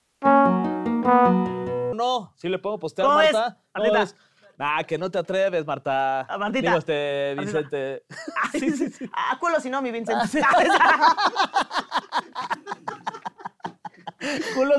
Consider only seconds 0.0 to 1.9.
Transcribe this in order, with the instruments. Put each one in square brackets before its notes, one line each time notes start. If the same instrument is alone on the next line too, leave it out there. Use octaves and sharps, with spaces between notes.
[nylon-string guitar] A#3 [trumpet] C#4
[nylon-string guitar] F#3
D#4
A#3
[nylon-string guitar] A#3 [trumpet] B3
[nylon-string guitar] F#3
B2
B2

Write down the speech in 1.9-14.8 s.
no? ¿Sí le pongo postear, ¿Cómo Marta? ¿Cómo Martita? ves? Ah, que no te atreves, Marta. Ah, Martita. Digo, este. Vicente. Ay, Ah, culo si no, mi Vincent. Culo